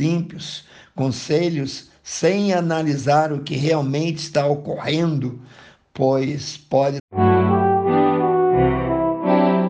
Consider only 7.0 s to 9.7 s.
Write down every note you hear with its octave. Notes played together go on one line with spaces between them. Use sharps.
G2 F#3 A3 E4 F#4
G4
E3 B3 D4 G4
F#4
C2 C3 E3
E4
F#3 C4 D4 E4 G4